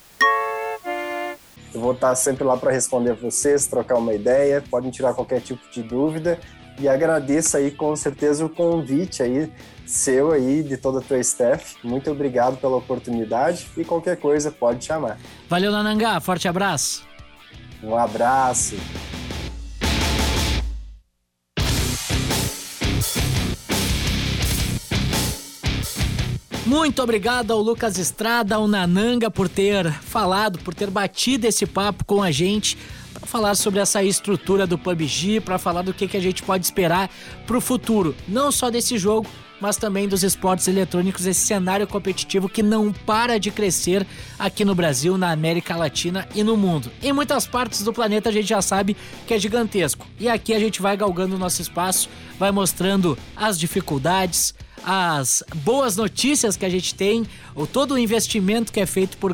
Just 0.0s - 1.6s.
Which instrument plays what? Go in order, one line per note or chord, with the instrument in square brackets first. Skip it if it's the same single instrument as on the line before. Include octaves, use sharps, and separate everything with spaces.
[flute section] A4 C#5 F5 [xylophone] C#6 A#6
[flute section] D4 F4 F5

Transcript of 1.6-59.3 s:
eu vou estar sempre lá para responder vocês, trocar uma ideia, podem tirar qualquer tipo de dúvida. E agradeço aí com certeza o convite aí seu aí, de toda a tua staff. Muito obrigado pela oportunidade e qualquer coisa pode chamar. Valeu, Nanangá. Forte abraço. Um abraço. Muito obrigado ao Lucas Estrada, ao Nananga por ter falado, por ter batido esse papo com a gente para falar sobre essa estrutura do PUBG, para falar do que, que a gente pode esperar para o futuro, não só desse jogo, mas também dos esportes eletrônicos, esse cenário competitivo que não para de crescer aqui no Brasil, na América Latina e no mundo. Em muitas partes do planeta a gente já sabe que é gigantesco. E aqui a gente vai galgando o nosso espaço, vai mostrando as dificuldades, as boas notícias que a gente tem, ou todo o investimento que é feito por